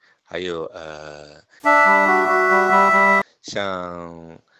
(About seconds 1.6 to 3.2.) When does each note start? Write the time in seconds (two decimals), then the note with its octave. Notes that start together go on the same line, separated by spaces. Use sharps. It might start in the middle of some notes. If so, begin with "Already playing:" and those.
1.65 D4 E5
1.86 G3
2.07 F#4
2.28 F#4
2.50 G3
2.71 G3
2.92 G3